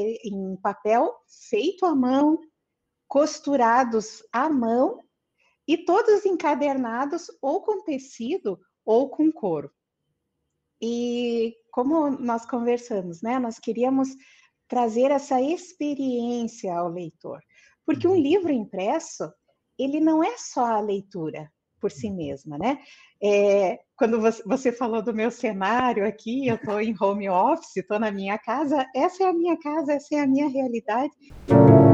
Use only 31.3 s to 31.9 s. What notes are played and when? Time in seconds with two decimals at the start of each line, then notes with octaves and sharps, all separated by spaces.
31.50 A#2 C#3 F#3 A3 C#4
31.67 A2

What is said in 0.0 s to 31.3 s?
em papel feito à mão, costurados à mão e todos encadernados ou com tecido ou com couro. E como nós conversamos, né, nós queríamos trazer essa experiência ao leitor, porque um uhum. livro impresso, ele não é só a leitura, por si mesma, né? É, quando você falou do meu cenário aqui, eu estou em home office, estou na minha casa, essa é a minha casa, essa é a minha realidade.